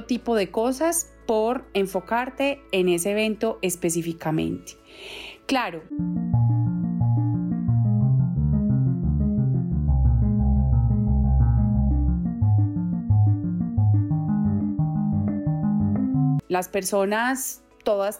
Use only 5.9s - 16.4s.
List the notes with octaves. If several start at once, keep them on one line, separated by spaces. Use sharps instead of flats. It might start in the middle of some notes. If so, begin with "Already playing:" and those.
Already playing: D4
F3
A#3
A#2
D4
F3
A#3
A#2
D4
F3
A#3
A#2
G#3
C3
F3
D2
G#3
C3
F3
D2
G#3
C3
F3
D2
C2
A#2
G#3
C2
C2
A#2
G#3
C2
C2
A#2
G#3
C2
D4
F3
A#3
G#2
D4
F3
A#3
G#2
D4
F3
A#3
G#2
D4
D#3
G#3
G2
D4
D#3
G#3
G2
D4
D#3
G#3
G2
C4
D3